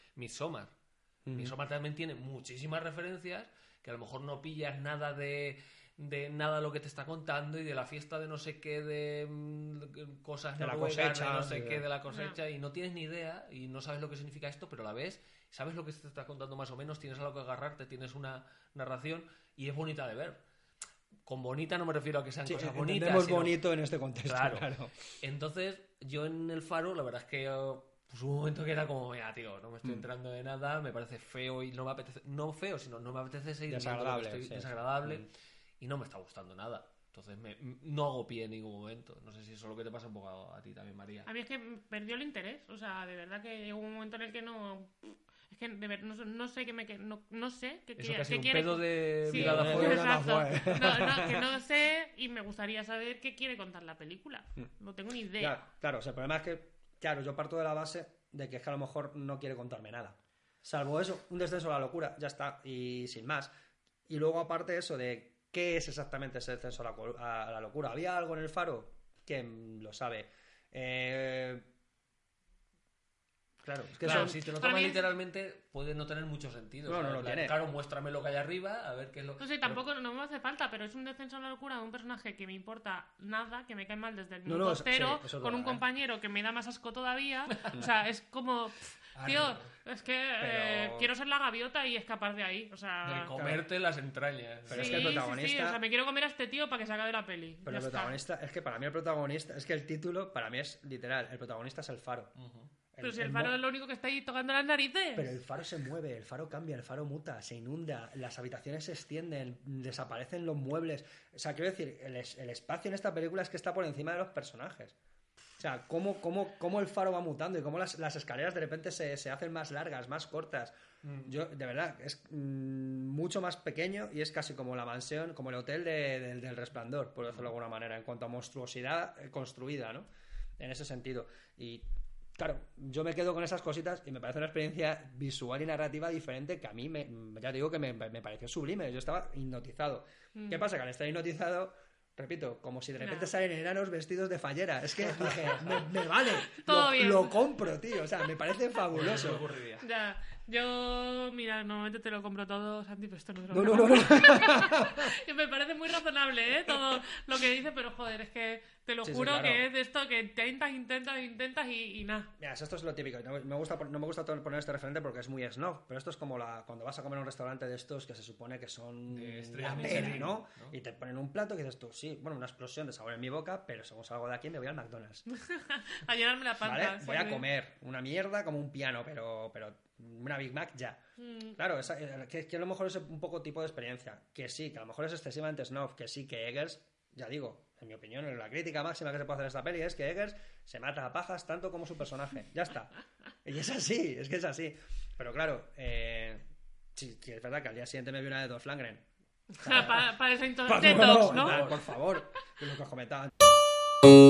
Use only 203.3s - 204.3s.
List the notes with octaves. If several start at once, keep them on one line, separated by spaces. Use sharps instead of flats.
D5
C#3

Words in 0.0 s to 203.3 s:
Midsommar. Midsommar también tiene muchísimas referencias que a lo mejor no pillas nada de, de nada lo que te está contando y de la fiesta de no sé qué, de mm, cosas De la cosecha, de no sé de- qué, de la cosecha, y no tienes ni idea y no sabes lo que significa esto, pero la ves, sabes lo que te está contando más o menos, tienes algo que agarrarte, tienes una narración y es bonita de ver. Con bonita no me refiero a que sean Sí, cosas bonitas. entendemos sino- bonito en este contexto. Claro. Claro. Entonces, yo en el faro, la verdad es que eh, pues hubo un momento que era como, mira, tío, no me Mm. estoy enterando de nada, me parece feo y no me apetece, no feo, sino no me apetece seguir Desagradable, estoy- sí. Mm. desagradable y no me está gustando nada. Entonces, me- no hago pie en ningún momento. No sé si eso es lo que te pasa un poco a, a ti también, María. A mí es que perdió el interés. O sea, de verdad que llegó un momento en el que no. Es que de ver, no, no sé qué me. que- No, no sé qué Eso quiere. que ha sido qué un quiere- pedo de Sí, mirada exacto. fue. No, no, que no sé y me gustaría saber qué quiere contar la película. Mm. No tengo ni idea. Claro, claro, o sea, el problema es que, claro, yo parto de la base de que es que a lo mejor no quiere contarme nada. Salvo eso, un descenso a la locura, ya está, y sin más. Y luego, aparte eso de qué es exactamente ese descenso a la, a la locura. ¿Había algo en el faro? ¿Quién lo sabe? Eh, Claro, es que Claro, son- si te lo tomas mí literalmente, puede no tener mucho sentido. No, no ¿sabes? lo En plan, tiene. Claro, muéstrame lo que hay arriba, a ver qué es lo No sé, tampoco no me hace falta, pero es un descenso a la locura de un personaje que me importa nada, que me cae mal desde el minuto cero, sí, con un ¿eh? compañero que me da más asco todavía. o sea, es como, pff, tío, es que eh, Pero- quiero ser la gaviota y escapar de ahí. O sea, De comerte las entrañas. Pero es que el sí, sí, protagonista- o sea, me quiero comer a este tío para que se acabe la peli. Pero Ya el está. protagonista, es que para mí el protagonista, es que el título para mí es literal, el protagonista es el faro. Pero si el mo- faro es lo único que está ahí tocando las narices. Pero el faro se mueve, el faro cambia, el faro muta, se inunda, las habitaciones se extienden, desaparecen los muebles. O sea, quiero decir, el, es- el espacio en esta película es que está por encima de los personajes. O sea, cómo, cómo, cómo el faro va mutando y cómo las, las escaleras de repente se, se hacen más largas, más cortas. Yo, de verdad, es mm, mucho más pequeño y es casi como la mansión, como el hotel de- del- del resplandor, por decirlo de alguna manera, en cuanto a monstruosidad eh, construida, ¿no? En ese sentido. Y claro, yo me quedo con esas cositas y me parece una experiencia visual y narrativa diferente que a mí, me, ya digo que me, me pareció sublime. Yo estaba hipnotizado. ¿Qué pasa? Que al estar hipnotizado, repito, como si de repente No. salen enanos vestidos de fallera. Es que dije, me, me vale. Todo lo, bien. lo compro, tío. O sea, me parece fabuloso. Ya, yo, mira, normalmente te lo compro todo, Santi, pero esto no te lo No, no, no, no. Me parece muy razonable, ¿eh? Todo lo que dice, pero joder, es que te lo Sí, sí, juro claro. que es de esto que intentas, intentas, intentas y, y nada. Mira, esto es lo típico. No me gusta, no me gusta poner este referente porque es muy snob, pero esto es como la, cuando vas a comer a un restaurante de estos que se supone que son la pena, ¿no? ¿no? Y te ponen un plato que dices tú, sí, bueno, una explosión de sabor en mi boca, pero según salgo de aquí me voy al McDonald's. A llenarme la panza. ¿Vale? sí, Voy a sí. comer una mierda como un piano, pero, pero una Big Mac ya. Mm. Claro, esa- eh, que, que a lo mejor es un poco tipo de experiencia. Que sí, que a lo mejor es excesivamente snob. Que sí, que Eggers ya digo, en mi opinión, la crítica máxima que se puede hacer a esta peli es que Eggers se mata a pajas tanto como su personaje. Ya está. Y es así, es que es así. Pero claro, eh, sí, sí, es verdad que al día siguiente me vi una de Dolph Lundgren. para, para ese detox, favor, ¿no? Por favor, lo que os comentaba.